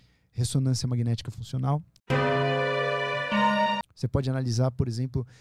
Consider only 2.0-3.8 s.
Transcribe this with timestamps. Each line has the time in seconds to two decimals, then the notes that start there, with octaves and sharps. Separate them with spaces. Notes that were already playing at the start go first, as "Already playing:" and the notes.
2.10 C#3 C4 B4 D5
3.32 G#3 A#5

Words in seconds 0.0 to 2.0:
ressonância magnética funcional.